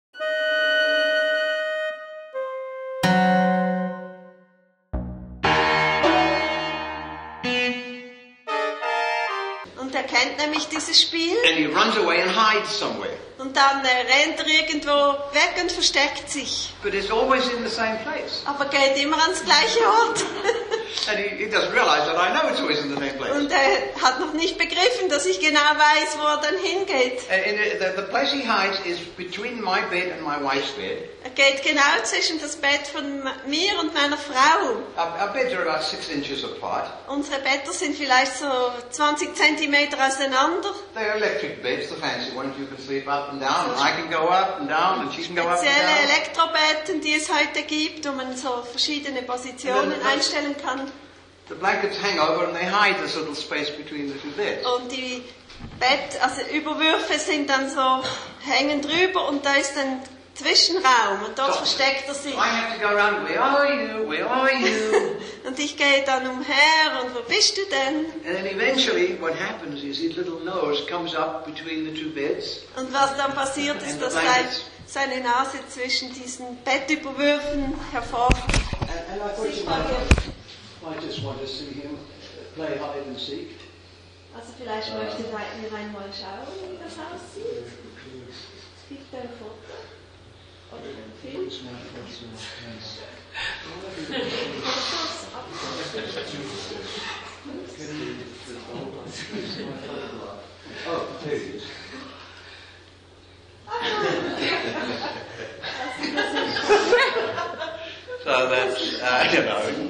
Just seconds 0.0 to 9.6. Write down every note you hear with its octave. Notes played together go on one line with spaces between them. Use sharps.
D#5 F#6
C5
F#3
B1
D#2 D#4
D#4 E4 F#4 D5
B3
D4 G#4 A4 D#5
A#4 D#5 F5 G#5 A5
G4 C6